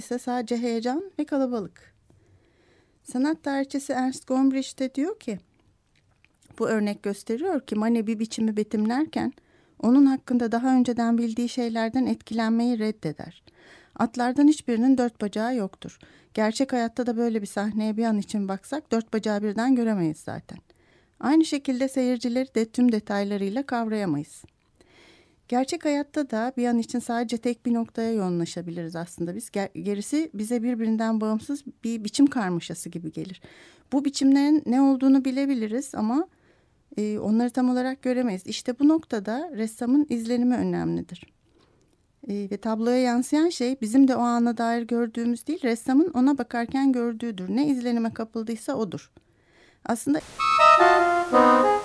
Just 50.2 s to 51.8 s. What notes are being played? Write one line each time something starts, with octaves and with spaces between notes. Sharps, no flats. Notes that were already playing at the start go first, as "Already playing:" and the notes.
C#6 D#6 E6
D#5 E5 A#5 D#6 E6
F4 F#4 D#5 A5
F4
B3 C4 D#4
G#4